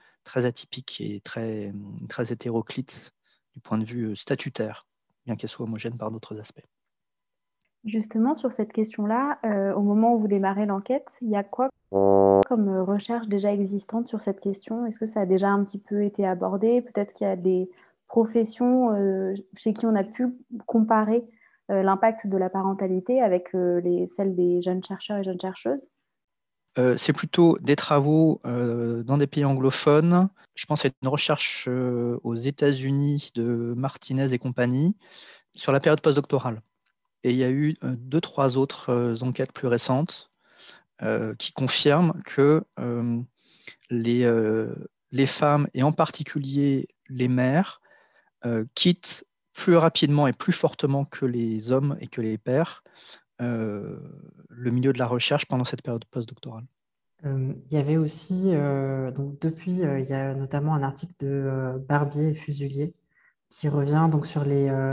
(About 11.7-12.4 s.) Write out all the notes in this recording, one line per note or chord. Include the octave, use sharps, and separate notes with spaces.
G2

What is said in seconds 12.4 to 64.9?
comme euh, recherche déjà existante sur cette question? Est-ce que ça a déjà un petit peu été abordé? Peut-être qu'il y a des professions chez qui on a pu comparer l'impact de la parentalité avec les, celles des jeunes chercheurs et jeunes chercheuses? Euh, c'est plutôt des travaux euh, dans des pays anglophones. Je pense à une recherche euh, aux États-Unis de Martinez et compagnie sur la période postdoctorale. Et il y a eu deux, trois autres enquêtes plus récentes qui confirment que les, les, femmes, et en particulier les mères, quittent plus rapidement et plus fortement que les hommes et que les pères euh, le milieu de la recherche pendant cette période postdoctorale. Euh, il y avait aussi, euh, donc depuis, il y a notamment un article de Barbier et Fuselier qui revient donc sur les